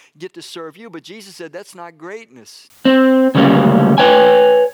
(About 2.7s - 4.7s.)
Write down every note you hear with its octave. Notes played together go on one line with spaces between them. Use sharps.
C4
D2 C#3 F#3 G3 A#3 C#4
B4 C#5 G5 G#5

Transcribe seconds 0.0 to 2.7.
get to serve you. But Jesus said that's not greatness.